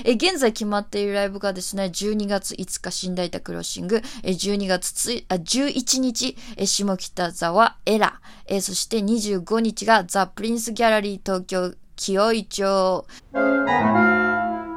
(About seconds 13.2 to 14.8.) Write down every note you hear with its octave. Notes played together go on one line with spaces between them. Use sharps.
A3 C#4 G#4 C5 C#5 F5
G2 D#3 B3 G#5 A#5 B5
A2 A3
G#2 A3 E4 F#4 F5
E4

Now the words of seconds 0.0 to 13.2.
えー、現在決まっているライブがですね、12月5日、新大田クロッシング、えー、12月つあ11日、えー、下北沢エラ、えー、そして25日がザ・プリンスギャラリー東京清井町、